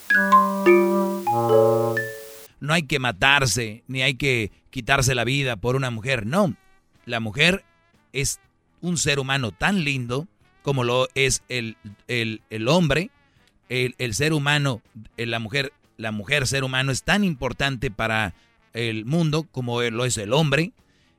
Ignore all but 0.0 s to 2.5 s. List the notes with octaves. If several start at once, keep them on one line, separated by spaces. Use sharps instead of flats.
G3 F#6 G#6
C6
F4 A6 C#7 D7
A#2 G#5
A4 C#5
A6